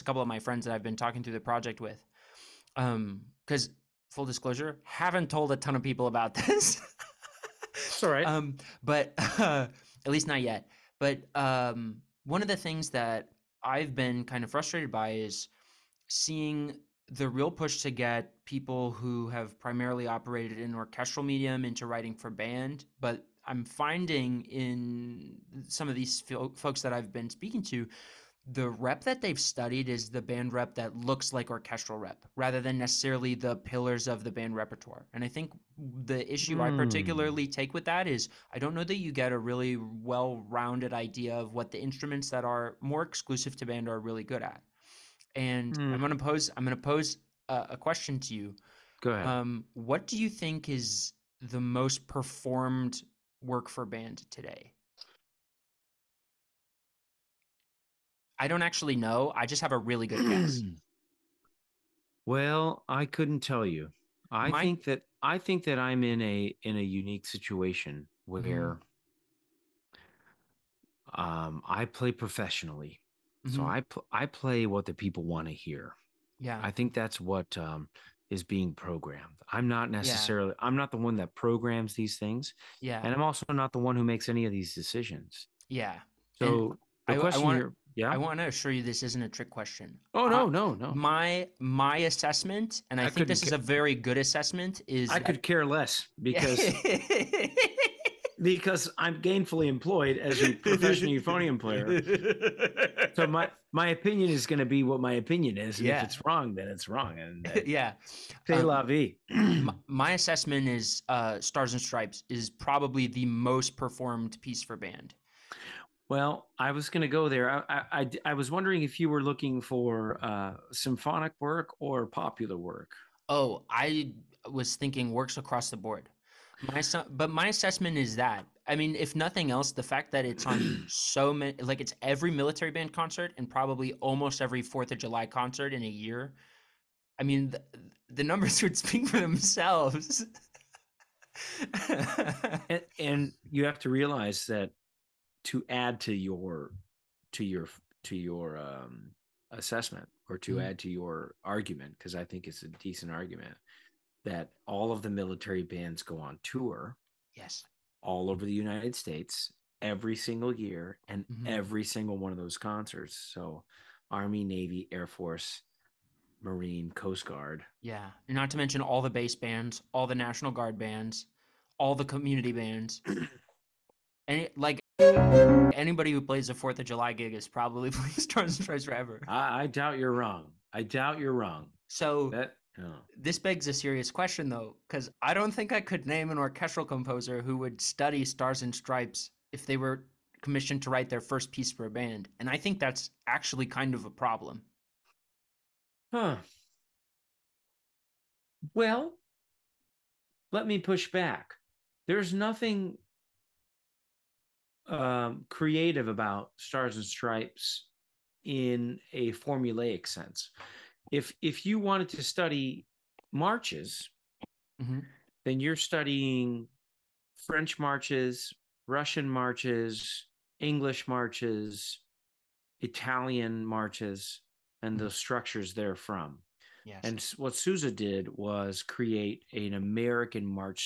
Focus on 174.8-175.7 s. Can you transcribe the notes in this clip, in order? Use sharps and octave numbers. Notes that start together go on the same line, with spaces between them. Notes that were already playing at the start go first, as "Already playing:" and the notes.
G3 C#5
C2
C3 C5
C#4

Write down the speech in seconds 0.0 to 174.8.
a couple of my friends that I've been talking through the project with. Um, because full disclosure, haven't told a ton of people about this. It's all right. Um, but uh, at least not yet. But um, one of the things that I've been kind of frustrated by is seeing the real push to get people who have primarily operated in orchestral medium into writing for band. But I'm finding in some of these folks that I've been speaking to, the rep that they've studied is the band rep that looks like orchestral rep rather than necessarily the pillars of the band repertoire. And I think the issue I Hmm. particularly take with that is I don't know that you get a really well rounded idea of what the instruments that are more exclusive to band are really good at. And Hmm. I'm going to pose I'm going to pose a, a question to you. Go ahead. Um, what do you think is the most performed work for band today? I don't actually know. I just have a really good guess. Well, I couldn't tell you. I My- think that I think that I'm in a in a unique situation where um I play professionally. So Mhm. I pl- I play what the people want to hear. yeah. I think that's what um is being programmed. I'm not necessarily I'm not the one that programs these things yeah. and I'm also not the one who makes any of these decisions. yeah. So I- the I question wanna- here yeah. I want to assure you this isn't a trick question. oh no, I- no, no. My my assessment, and I, I think this is a very good assessment, is I could care less because because I'm gainfully employed as a professional euphonium player. so my my opinion is going to be what my opinion is, and Yeah. if it's wrong, then it's wrong. And uh, yeah. c'est Um, la vie. my, my assessment is uh, Stars and Stripes is probably the most performed piece for band. Well, I was going to go there. I, I, I, I was wondering if you were looking for uh, symphonic work or popular work. Oh, I was thinking works across the board. My but my assessment is that I mean, if nothing else, the fact that it's on so many, like it's every military band concert and probably almost every Fourth of July concert in a year. I mean, the, the numbers would speak for themselves. And, and you have to realize that to add to your to your to your um, assessment or to Mhm. add to your argument, because I think it's a decent argument that all of the military bands go on tour yes. all over the United States every single year and Mhm. every single one of those concerts. So, Army, Navy, Air Force, Marine, Coast Guard. Yeah. Not to mention all the bass bands, all the National Guard bands, all the community bands. Any like